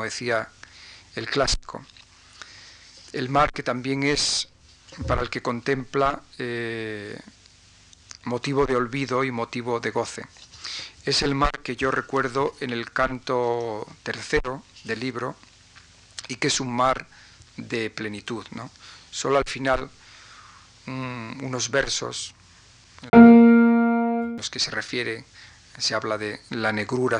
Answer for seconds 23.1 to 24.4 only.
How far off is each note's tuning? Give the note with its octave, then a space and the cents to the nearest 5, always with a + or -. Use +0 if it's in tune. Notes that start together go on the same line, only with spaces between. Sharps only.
A#3 +0 A#4 +0